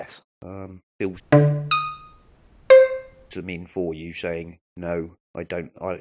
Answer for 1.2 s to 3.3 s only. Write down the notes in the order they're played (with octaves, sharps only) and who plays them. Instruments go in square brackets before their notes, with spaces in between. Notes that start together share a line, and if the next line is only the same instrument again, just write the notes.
[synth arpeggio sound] D3
D#6
C5